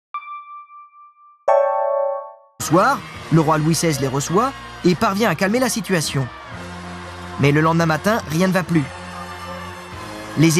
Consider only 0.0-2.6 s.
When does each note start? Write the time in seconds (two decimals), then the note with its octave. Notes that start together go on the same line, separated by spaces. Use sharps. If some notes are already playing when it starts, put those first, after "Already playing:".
0.14 D6
1.48 C#5 D5 E5 G5 A5 C#6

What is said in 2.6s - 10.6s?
soir, le roi Louis XVI les reçoit et parvient à calmer la situation. Mais le lendemain matin, rien ne va plus. Les